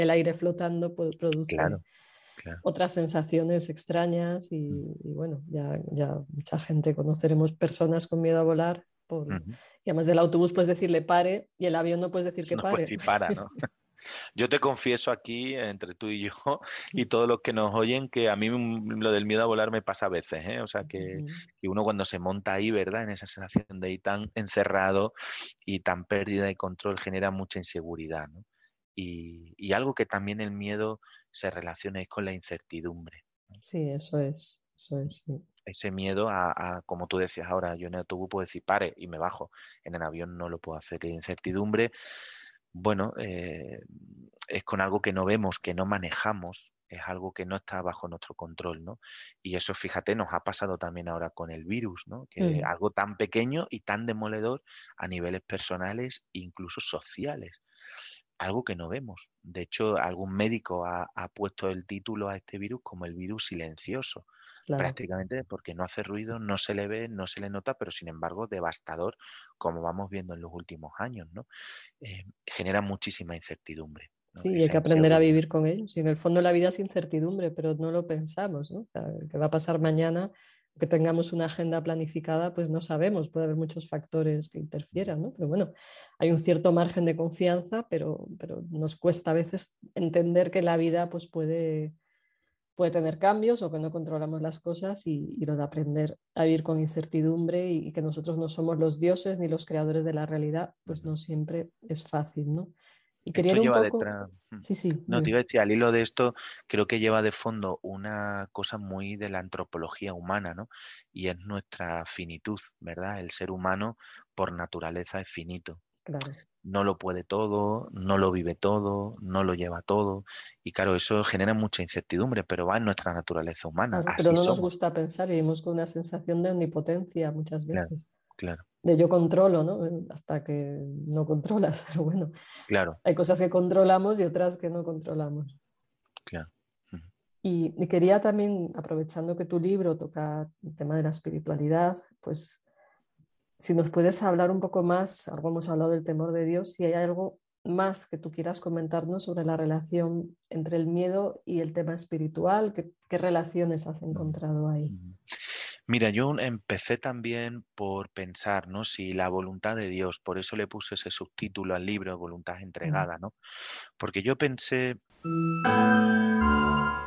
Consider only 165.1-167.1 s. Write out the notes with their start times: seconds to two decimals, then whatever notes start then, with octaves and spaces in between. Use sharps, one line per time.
165.24 E3 E6
165.65 A2 A3 B3 F#6 G6
166.41 D2 C6 F6